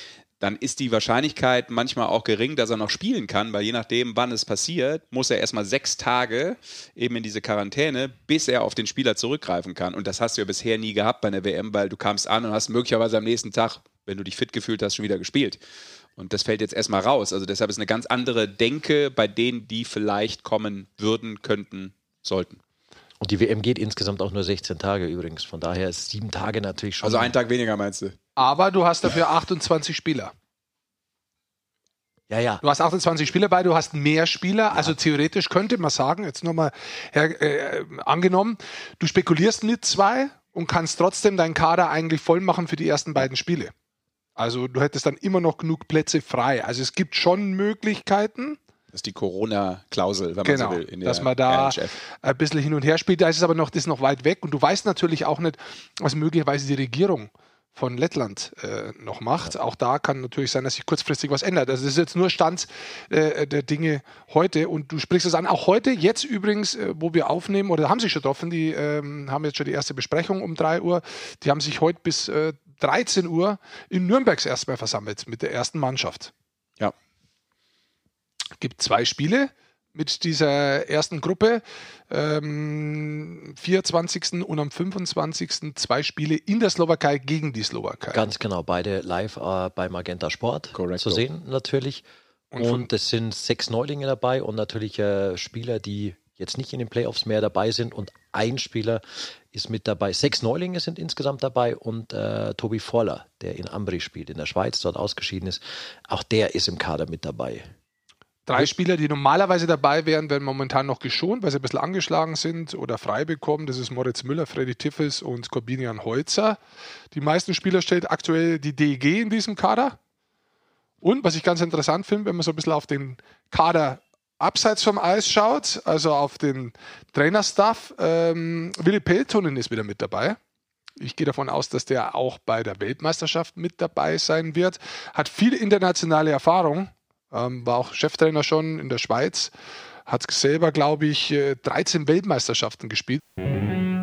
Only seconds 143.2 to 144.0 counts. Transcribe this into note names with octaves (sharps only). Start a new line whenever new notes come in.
F#2
C#3
G2
G#2
F#3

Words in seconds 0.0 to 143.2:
dann ist die Wahrscheinlichkeit manchmal auch gering, dass er noch spielen kann, weil je nachdem, wann es passiert, muss er erstmal sechs Tage eben in diese Quarantäne, bis er auf den Spieler zurückgreifen kann. Und das hast du ja bisher nie gehabt bei einer WM, weil du kamst an und hast möglicherweise am nächsten Tag, wenn du dich fit gefühlt hast, schon wieder gespielt. Und das fällt jetzt erstmal raus. Also deshalb ist eine ganz andere Denke bei denen, die vielleicht kommen würden, könnten, sollten. Und die WM geht insgesamt auch nur 16 Tage übrigens. Von daher ist sieben Tage natürlich schon. Also einen Tag weniger meinst du? aber du hast dafür 28 Spieler. ja, ja. Du hast 28 Spieler bei, du hast mehr Spieler. Also theoretisch könnte man sagen, jetzt nochmal äh, angenommen, du spekulierst mit zwei und kannst trotzdem deinen Kader eigentlich voll machen für die ersten beiden Spiele. Also du hättest dann immer noch genug Plätze frei. Also es gibt schon Möglichkeiten, Das ist die Corona-Klausel, wenn genau, man so will, in dass man da RHF. ein bisschen hin und her spielt. Da ist es aber noch, das ist noch weit weg und du weißt natürlich auch nicht, was möglicherweise die Regierung von Lettland äh, noch macht. Auch da kann natürlich sein, dass sich kurzfristig was ändert. Also das ist jetzt nur Stand äh, der Dinge heute und du sprichst es an. Auch heute, jetzt übrigens, äh, wo wir aufnehmen, oder haben sich schon getroffen, die ähm, haben jetzt schon die erste Besprechung um 3 Uhr. Die haben sich heute bis äh, 13 Uhr in Nürnbergs erstmal versammelt mit der ersten Mannschaft. Ja. gibt zwei Spiele mit dieser ersten Gruppe. Ähm, 24. und am 25. zwei Spiele in der Slowakei gegen die Slowakei. Ganz genau, beide live äh, bei Magenta Sport Correcto. zu sehen natürlich. Und Und, es sind sechs Neulinge dabei und natürlich äh, Spieler, die jetzt nicht in den Playoffs mehr dabei sind. Und ein Spieler ist mit dabei. Sechs Neulinge sind insgesamt dabei und äh, Tobi Voller, der in Ambri spielt, in der Schweiz, dort ausgeschieden ist. Auch der ist im Kader mit dabei. Drei Spieler, die normalerweise dabei wären, werden momentan noch geschont, weil sie ein bisschen angeschlagen sind oder frei bekommen. Das ist Moritz Müller, Freddy Tiffels und Corbinian Holzer. Die meisten Spieler stellt aktuell die DEG in diesem Kader. Und was ich ganz interessant finde, wenn man so ein bisschen auf den Kader abseits vom Eis schaut, also auf den Trainerstaff, ähm, Willi Peltonen ist wieder mit dabei. Ich gehe davon aus, dass der auch bei der Weltmeisterschaft mit dabei sein wird. Hat viel internationale Erfahrung, ähm, war auch Cheftrainer schon in der Schweiz, hat selber, glaube ich, 13 äh, Weltmeisterschaften gespielt.